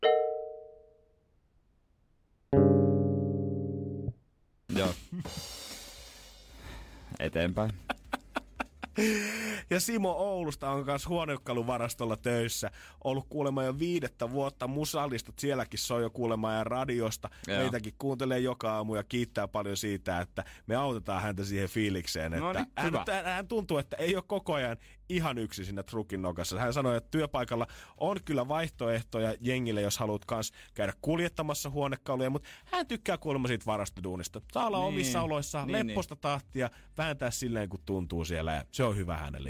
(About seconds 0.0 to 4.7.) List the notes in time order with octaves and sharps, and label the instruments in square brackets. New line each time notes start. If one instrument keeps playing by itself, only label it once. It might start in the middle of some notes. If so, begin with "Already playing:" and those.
[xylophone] A4 A#4 D#5 F#5
[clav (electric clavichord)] G2 C#3